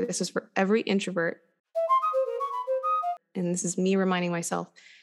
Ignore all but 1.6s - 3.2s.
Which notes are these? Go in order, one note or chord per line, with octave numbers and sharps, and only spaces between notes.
E5
C6
D#6
C5
A#4
C#6
B5
C5
D#6
F5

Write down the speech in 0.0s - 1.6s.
This is for every introvert,